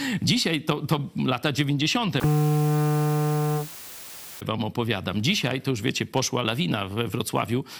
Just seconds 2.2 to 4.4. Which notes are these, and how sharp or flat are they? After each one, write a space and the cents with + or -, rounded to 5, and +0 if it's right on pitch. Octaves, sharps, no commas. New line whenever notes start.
D3 +40